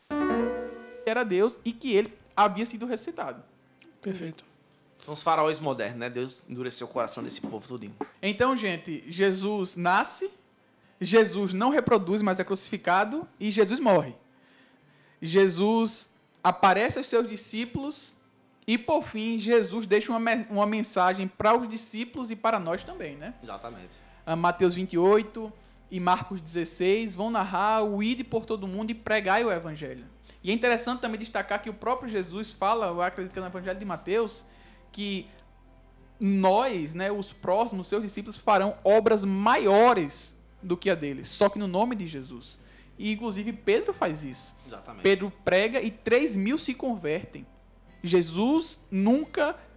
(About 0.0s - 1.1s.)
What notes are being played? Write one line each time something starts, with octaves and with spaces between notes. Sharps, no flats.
D4
F#4
A#3
B4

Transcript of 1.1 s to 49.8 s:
era Deus e que ele havia sido ressuscitado. Perfeito. São os faraós modernos, né? Deus endureceu o coração desse povo tudinho. Então, gente, Jesus nasce, Jesus não reproduz, mas é crucificado e Jesus morre. Jesus aparece aos seus discípulos e, por fim, Jesus deixa uma, uma mensagem para os discípulos e para nós também, né? Exatamente. Ah, Mateus 28 e Marcos 16 vão narrar o ide por todo mundo e pregai o evangelho. E é interessante também destacar que o próprio Jesus fala, eu acredito que é no evangelho de Mateus, que nós, né, os próximos, seus discípulos, farão obras maiores do que a deles, só que no nome de Jesus. E inclusive Pedro faz isso. Exatamente. Pedro prega e 3 mil se convertem. Jesus nunca,